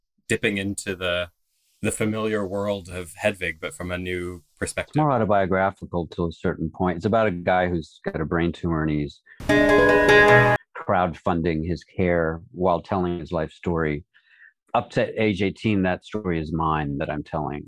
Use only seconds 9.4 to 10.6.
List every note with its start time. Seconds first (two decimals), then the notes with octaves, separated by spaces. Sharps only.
9.49 G#3 D4
9.69 G#3
9.78 B4
9.89 G#3
10.08 G#3 G#4
10.28 B2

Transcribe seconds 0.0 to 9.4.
dipping into the the familiar world of Hedwig, but from a new It's perspective. more autobiographical to a certain point. It's about a guy who's got a brain tumor and he's